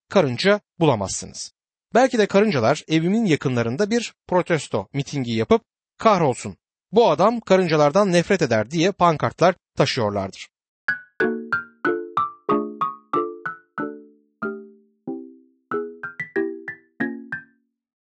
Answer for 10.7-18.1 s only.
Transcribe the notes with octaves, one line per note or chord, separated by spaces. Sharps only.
F#6 G#6
A#3 D#4 F#4 A4 F#6 G#6
F6 G6
D4 F4 A4 E6 F#6
D6 E6
A3 D4 F4 G#4 C#6 D#6
C#6 D#6
D4 F4 A4 D6 E6
E6 F#6
A3 D4 F#4 A4 E6 F#6
A3 D4 G4 D#6 F6
C4 E4 G4
B3 E4 G#4 E6 F#6
F6 G6
A6 B6
B3 E4 G4 G#6 A#6
A6 B6
A#3 C#4 F4 G#6 A#6
G6 A6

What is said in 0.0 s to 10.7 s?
karınca bulamazsınız. Belki de karıncalar evimin yakınlarında bir protesto mitingi yapıp kahrolsun bu adam karıncalardan nefret eder diye pankartlar taşıyorlardır.